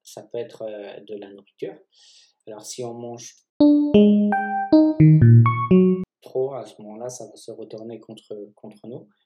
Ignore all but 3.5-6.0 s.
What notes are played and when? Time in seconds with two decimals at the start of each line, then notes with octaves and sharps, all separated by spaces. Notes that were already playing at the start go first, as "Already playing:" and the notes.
3.60 D4
3.94 G#3
4.32 G5
4.73 D#4
5.00 D#3
5.22 A#2
5.46 C#6
5.71 F#3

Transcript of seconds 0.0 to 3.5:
Ça peut être euh, de la nourriture. Alors si on mange